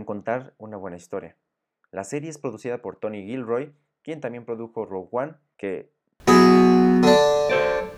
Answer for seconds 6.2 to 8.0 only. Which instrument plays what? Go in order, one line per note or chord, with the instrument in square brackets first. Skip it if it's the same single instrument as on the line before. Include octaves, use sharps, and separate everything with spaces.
[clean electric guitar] F#3 B3 F#4 [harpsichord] E4 G#4
[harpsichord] D3 D4
[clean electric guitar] A4 C5 D5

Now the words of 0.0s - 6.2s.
en contar una buena historia. La serie es producida por Tony Gilroy, quien también produjo Rogue One, que